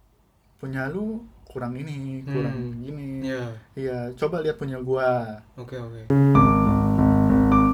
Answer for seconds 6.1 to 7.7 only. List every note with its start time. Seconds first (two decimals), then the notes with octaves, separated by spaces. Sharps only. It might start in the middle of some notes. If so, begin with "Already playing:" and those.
Already playing: C#3
6.35 G#1 D6
6.66 G#1
6.98 G#1
7.29 G#1
7.52 D6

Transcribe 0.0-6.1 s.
punya lu kurang ini kurang Hmm. gini Ya. iya coba lihat punya gua Oke, oke.